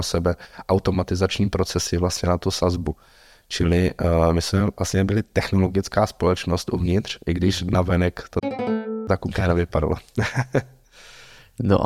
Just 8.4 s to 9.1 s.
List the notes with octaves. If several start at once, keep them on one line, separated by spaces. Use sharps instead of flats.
C#4
C4
B3
A3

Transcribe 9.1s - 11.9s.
tak úplně nevypadalo. no